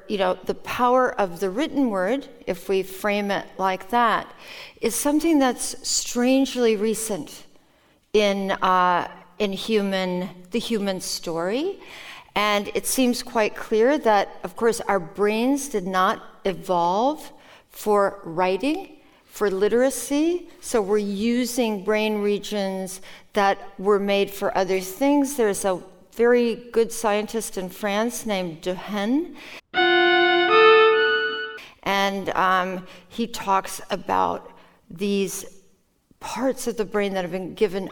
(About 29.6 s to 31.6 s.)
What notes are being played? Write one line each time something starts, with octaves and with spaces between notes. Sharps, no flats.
F4 F#5
A4 D#6
F#6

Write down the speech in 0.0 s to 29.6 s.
you know, the power of the written word, if we frame it like that, is something that's strangely recent in, uh, in human, the human story. And it seems quite clear that, of course, our brains did not evolve for writing, for literacy. So we're using brain regions that were made for other things. There's a very good scientist in France named Dehaene,